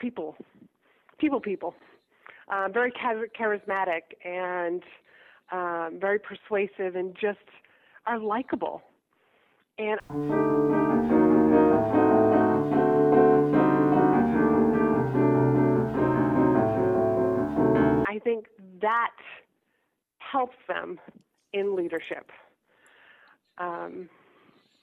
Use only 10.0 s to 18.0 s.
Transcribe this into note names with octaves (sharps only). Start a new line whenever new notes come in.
D3
A3 D#4 G4
D3
A3 D#4 G4
D#2
D#3 F#3 A#3 D#4
D#2
D#3 F#3 A#3 D#4
A2
A3 C4 D#4 F#4
A2
A3 C4 D#4 F#4
D3
A3 C4 F#4
D3
A3 C4 F#4
D3
G3 C4 D#4 F#4
D3
G3 C4 D#4 F#4
D#2
D#3 A3 D4 G4
D#2
D#3 A3 D4 G4
C2
C3 F#3 A3 D4
C2
C3 F#3 A3 D4
D2
C3 F#3 C4 D#4
D2
C3 F#3 C4 D#4
A2
F#3 C4
A2
F#3 C4
D2
C3 D#3 F#3 A3
D2